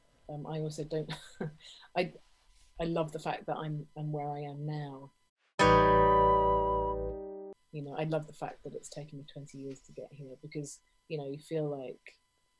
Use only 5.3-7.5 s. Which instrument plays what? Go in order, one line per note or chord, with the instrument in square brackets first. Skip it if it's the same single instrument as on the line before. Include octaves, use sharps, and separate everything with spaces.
[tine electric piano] A1 B4 D5 [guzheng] G3 D#4 C#5 [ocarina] B5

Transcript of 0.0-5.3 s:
um, I also don't. I I love the fact that I'm I'm where I am now.